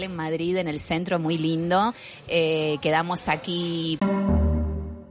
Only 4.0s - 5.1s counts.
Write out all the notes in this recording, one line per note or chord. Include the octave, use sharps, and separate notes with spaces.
G3
D#2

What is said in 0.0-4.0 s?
en Madrid, en el centro, muy lindo. Eh, quedamos aquí